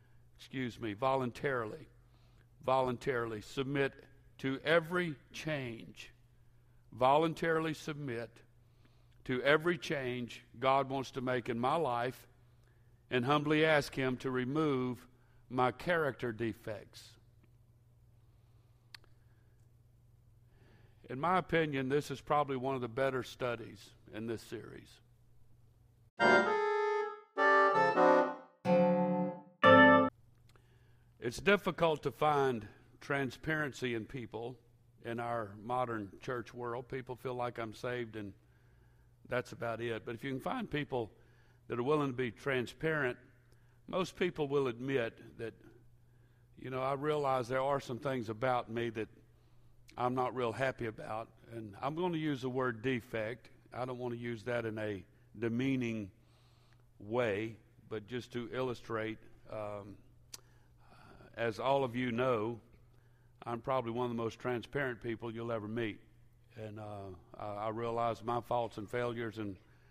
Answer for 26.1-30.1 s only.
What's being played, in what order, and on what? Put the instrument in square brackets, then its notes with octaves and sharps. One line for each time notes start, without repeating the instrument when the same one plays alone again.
[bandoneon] D2 A#2 G3 F5 A#5 G6
G#4 A4
C#4 G4 A4 D5
C#3 F3 A4 A5 E6
F3 B3 C4 D4 F#4 D#5
[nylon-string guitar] D3 F3 F#3
[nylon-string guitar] G#2 F3 C4 [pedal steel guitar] A4 D5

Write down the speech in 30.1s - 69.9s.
It's difficult to find transparency in people in our modern church world. People feel like I'm saved and that's about it. But if you can find people that are willing to be transparent, most people will admit that, you know, I realize there are some things about me that I'm not real happy about. And I'm going to use the word defect I don't want to use that in a demeaning way, but just to illustrate, um, as all of you know, I'm probably one of the most transparent people you'll ever meet. And uh, I realize my faults and failures, and